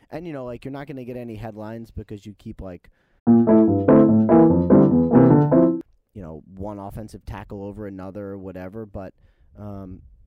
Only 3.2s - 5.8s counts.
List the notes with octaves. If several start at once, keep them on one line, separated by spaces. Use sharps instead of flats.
A#2
A3 E4
G2
D3 A3 C4 E4
A2
E3 A#3 E4
F2
D3 G3 C4 E4
E2
C3 E3 A#3
D3
F3 C4 E4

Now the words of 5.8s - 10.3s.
you know, one offensive tackle over another or whatever. But um,